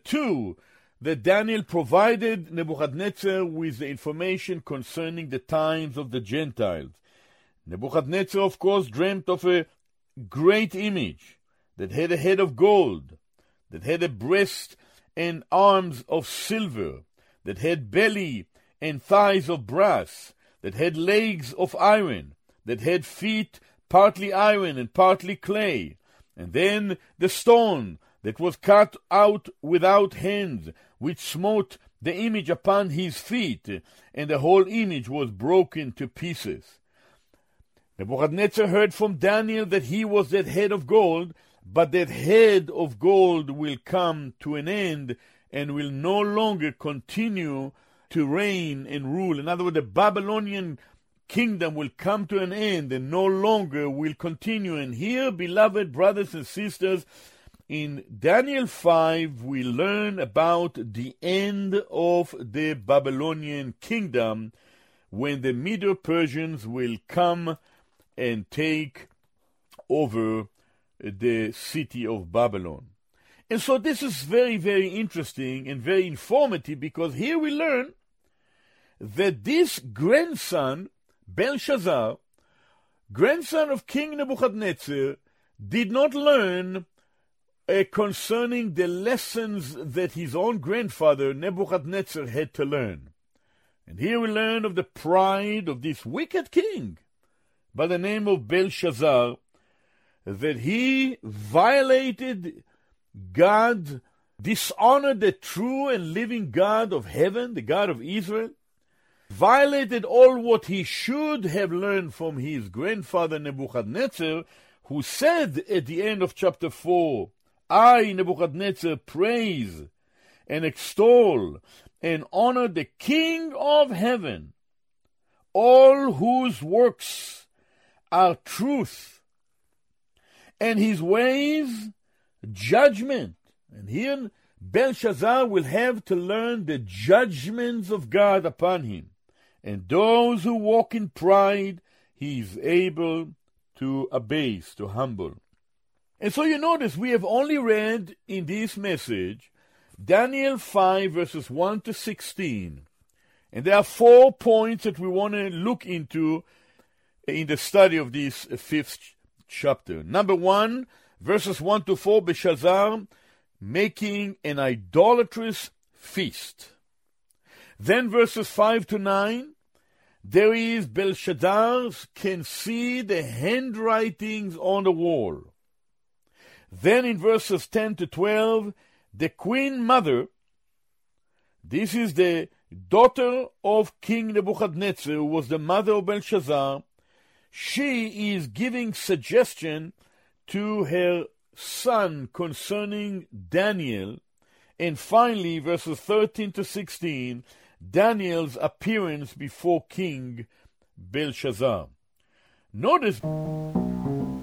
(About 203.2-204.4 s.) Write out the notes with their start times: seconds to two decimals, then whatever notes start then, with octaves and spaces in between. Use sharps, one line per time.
203.23 D#3
203.45 D#3
203.75 B1
204.05 C#3
204.20 C2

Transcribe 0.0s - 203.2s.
2, that Daniel provided Nebuchadnezzar with the information concerning the times of the Gentiles. Nebuchadnezzar, of course, dreamt of a great image that had a head of gold, that had a breast and arms of silver, that had belly and thighs of brass, that had legs of iron, that had feet partly iron and partly clay, and then the stone that was cut out without hands, which smote the image upon his feet, and the whole image was broken to pieces. Nebuchadnezzar heard from Daniel that he was that head of gold, but that head of gold will come to an end and will no longer continue to reign and rule. In other words, the Babylonian kingdom will come to an end and no longer will continue. And here, beloved brothers and sisters, in Daniel 5, we learn about the end of the Babylonian kingdom when the Medo Persians will come and take over the city of Babylon. And so this is very, very interesting and very informative because here we learn that this grandson, Belshazzar, grandson of King Nebuchadnezzar, did not learn uh, concerning the lessons that his own grandfather Nebuchadnezzar had to learn. And here we learn of the pride of this wicked king by the name of Belshazzar, that he violated God, dishonored the true and living God of heaven, the God of Israel, violated all what he should have learned from his grandfather Nebuchadnezzar, who said at the end of chapter 4, I, Nebuchadnezzar, praise and extol and honor the King of heaven, all whose works are truth and his ways judgment. And here Belshazzar will have to learn the judgments of God upon him. And those who walk in pride, he is able to abase, to humble. And so you notice we have only read in this message Daniel 5 verses 1 to 16. And there are four points that we want to look into in the study of this fifth chapter. Number one, verses 1 to 4, Belshazzar making an idolatrous feast. Then verses 5 to 9, there is Belshazzar can see the handwritings on the wall. Then in verses 10 to 12, the queen mother, this is the daughter of King Nebuchadnezzar, who was the mother of Belshazzar, she is giving suggestion to her son concerning Daniel. And finally, verses 13 to 16, Daniel's appearance before King Belshazzar. Notice,